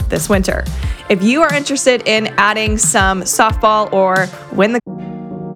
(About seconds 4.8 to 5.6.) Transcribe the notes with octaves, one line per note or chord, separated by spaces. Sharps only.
D#3 F#3 A#3
D#3 F#3 A#3